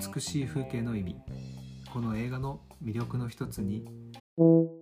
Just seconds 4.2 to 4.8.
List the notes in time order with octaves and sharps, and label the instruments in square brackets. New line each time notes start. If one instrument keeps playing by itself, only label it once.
[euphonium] E3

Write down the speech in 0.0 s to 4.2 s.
美しい風景の意味。この映画の魅力の一つに